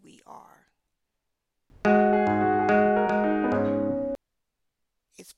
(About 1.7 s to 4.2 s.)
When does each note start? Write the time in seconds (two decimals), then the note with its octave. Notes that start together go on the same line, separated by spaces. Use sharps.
1.85 G#3 F#4
2.13 G#4
2.27 G#2
2.41 F#4
2.59 G#4
2.68 G#3 F#4
2.96 A#4
3.09 G#3
3.24 D#4
3.44 B3
3.52 G#2 C#4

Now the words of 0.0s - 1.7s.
we are.